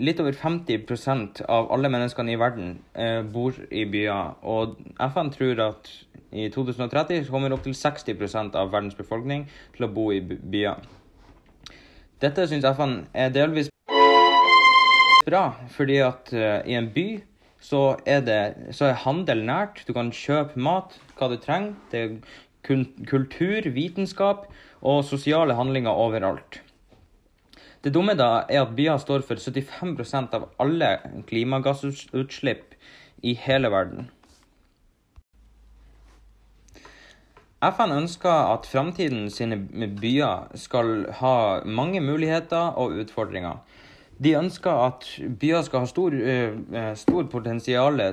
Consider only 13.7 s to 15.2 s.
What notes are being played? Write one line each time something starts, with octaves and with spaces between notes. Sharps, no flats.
C#4 F4 A4 B5
C6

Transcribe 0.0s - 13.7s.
litt over 50% av alle menneskene i verden eh, bor i byer. Og FN tror at i 2030 kommer opptil 60% av verdens befolkning til å bo i byer. Dette syns FN er delvis